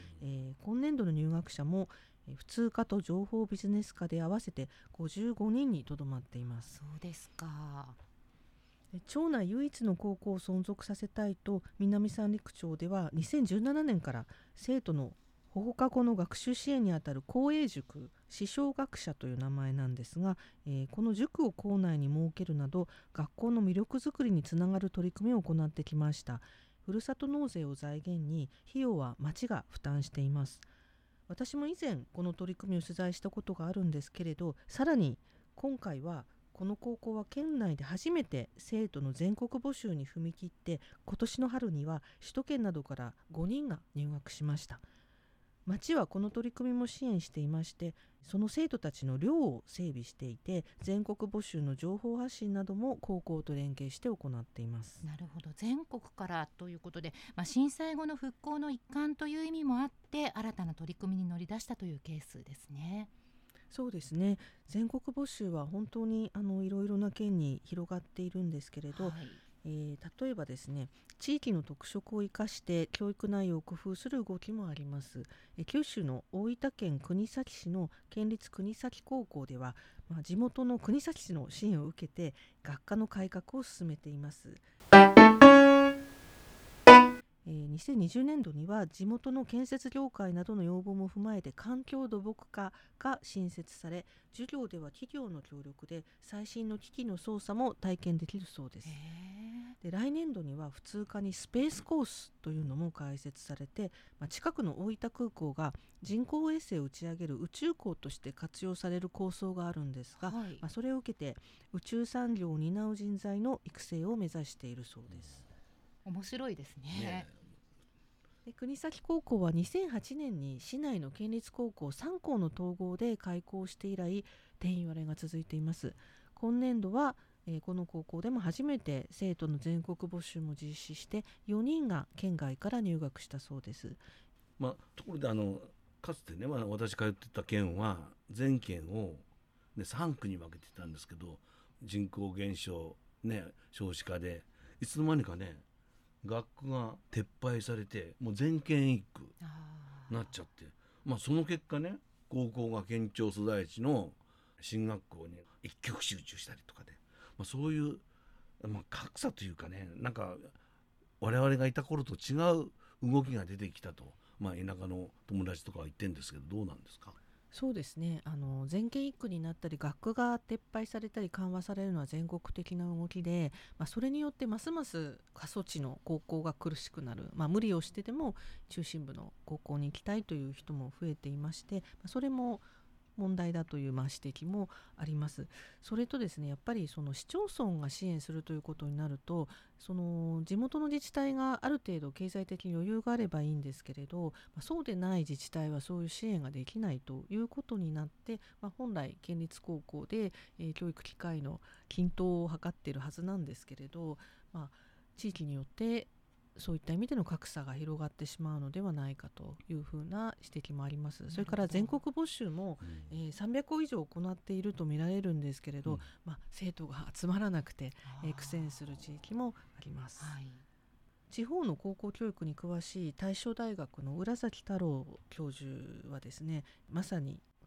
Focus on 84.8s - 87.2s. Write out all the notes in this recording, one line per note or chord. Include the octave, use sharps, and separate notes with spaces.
G3 G4
A3 A4
C#4 C#5
B3 B4